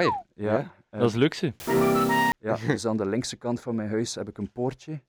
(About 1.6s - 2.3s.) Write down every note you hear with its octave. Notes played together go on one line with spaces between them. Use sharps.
C3 E3 G3 A#3 E4 A#5
D6
E6
A#5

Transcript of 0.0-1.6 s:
Ja, Ja, eh, Dat is luxe.